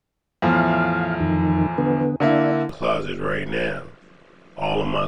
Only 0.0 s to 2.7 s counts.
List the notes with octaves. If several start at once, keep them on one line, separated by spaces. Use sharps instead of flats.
E2 A2 F3 F5
F2 D#3
D3 B3
D3 A#3 D4 E4